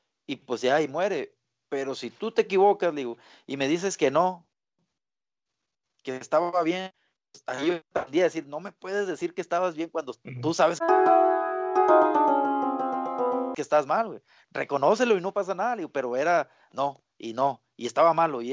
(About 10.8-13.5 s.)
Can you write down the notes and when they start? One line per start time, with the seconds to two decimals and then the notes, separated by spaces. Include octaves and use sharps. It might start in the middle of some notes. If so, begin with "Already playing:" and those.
Already playing: E4
10.88 F#4 G#4
11.06 E4 F#4
11.75 F#4 G#4
11.88 D#4 F4
12.01 D#4
12.14 D4
12.27 C#4
12.45 C#4
12.62 C4
12.79 C4
12.92 C4
13.06 C4
13.18 B3
13.32 C4